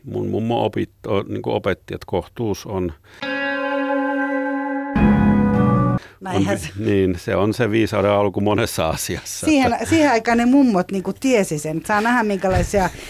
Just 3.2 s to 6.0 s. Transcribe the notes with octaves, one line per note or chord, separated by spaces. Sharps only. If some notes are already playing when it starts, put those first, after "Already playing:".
C#4 C5
B6
G1 C#2 F3 G#3 B3 G#5 B6
B2 F#3 D4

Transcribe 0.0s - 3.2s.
Mun mummo opit, niin opetti, että kohtuus on,